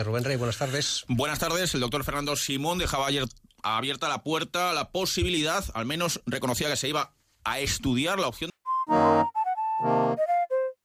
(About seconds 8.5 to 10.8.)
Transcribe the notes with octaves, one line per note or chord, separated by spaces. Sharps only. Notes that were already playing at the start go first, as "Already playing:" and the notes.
C6
F#2 D#3 F#3 A#3 D#4 A#5
C6
A#5
A5
F#5
A5
C3 D#3 A#3
D#5
F5
C5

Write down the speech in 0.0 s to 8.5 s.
Rubén Rey, buenas tardes. Buenas tardes. El doctor Fernando Simón dejaba ayer abierta la puerta, la posibilidad, al menos reconocía que se iba a estudiar la opción